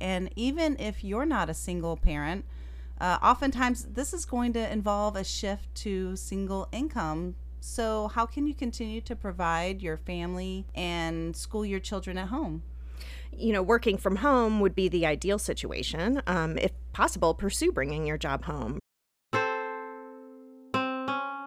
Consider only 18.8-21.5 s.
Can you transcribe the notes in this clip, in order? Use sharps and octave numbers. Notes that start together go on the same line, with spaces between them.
C4 A4 C5
C4
C#4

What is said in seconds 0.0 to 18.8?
And even if you're not a single parent, uh, oftentimes this is going to involve a shift to single income. So, how can you continue to provide your family and school your children at home? you know, working from home would be the ideal situation. Um, if possible, pursue bringing your job home.